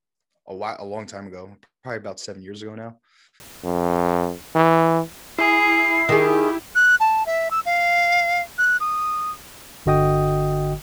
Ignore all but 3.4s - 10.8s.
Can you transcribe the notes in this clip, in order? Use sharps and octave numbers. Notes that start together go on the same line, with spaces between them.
F2
E3
E4 G#4 C7
D#3 G4 G#4
F#6
A5
E5
E6
F5
F#6
D#6
G1 D3 F#4 D#5 G5 D#6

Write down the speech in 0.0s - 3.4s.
a while, a long time ago, probably about seven years ago now.